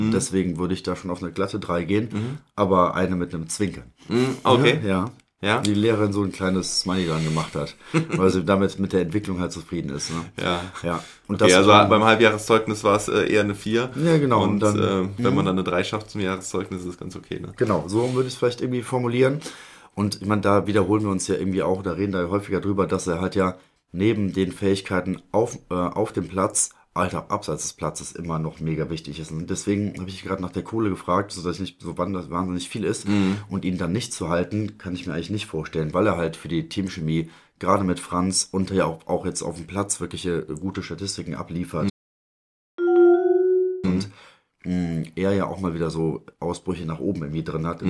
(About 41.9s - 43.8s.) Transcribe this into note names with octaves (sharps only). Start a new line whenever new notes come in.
F4
F#5
F4
F5
F#4